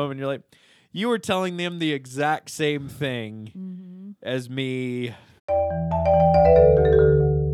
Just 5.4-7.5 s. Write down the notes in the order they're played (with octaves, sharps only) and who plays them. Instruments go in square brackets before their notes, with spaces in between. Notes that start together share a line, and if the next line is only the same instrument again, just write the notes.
[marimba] E2 D5 G5
E3
E2 E5 A5
D5 G5
E3
D5 G5
D2 D5 G5
B4 E5
D3 A4 D5
D2 G4
A4
G4
D3
D2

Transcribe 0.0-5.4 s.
him, and you're like, you were telling them the exact same thing as me.